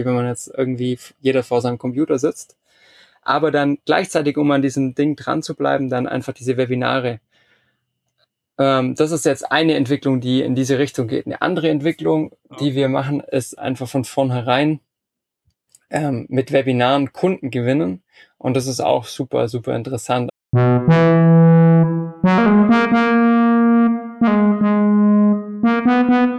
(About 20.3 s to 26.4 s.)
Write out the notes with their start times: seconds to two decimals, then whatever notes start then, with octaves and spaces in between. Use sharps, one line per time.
20.53 B2
20.88 E3
22.24 F#3
22.38 A#3
22.46 G#3
22.69 A#3
22.92 A#3
24.21 A#3
24.27 G#3
24.61 G#3
25.63 A#3
25.85 B3
26.09 B3